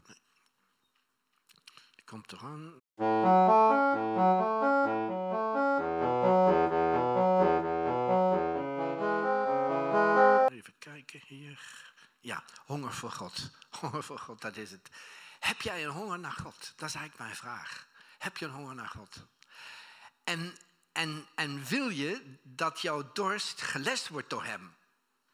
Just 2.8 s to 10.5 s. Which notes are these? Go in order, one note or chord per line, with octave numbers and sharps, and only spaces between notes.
A2
F#3
A3
C#4
A2
F#3
A3
C#4
A2
F#3
A3
C#4
E2
B2
F#3
E2
E2
B2
F#3
E2
E2
B2
F#3
E2
C#3
E3
G#3
C4
C#3
E3
G#3
C4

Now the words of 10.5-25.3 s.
Even kijken hier. Ja, honger voor God. Honger voor God, dat is het. Heb jij een honger naar God? Dat is eigenlijk mijn vraag. Heb je een honger naar God? En, en, en wil je dat jouw dorst gelest wordt door Hem?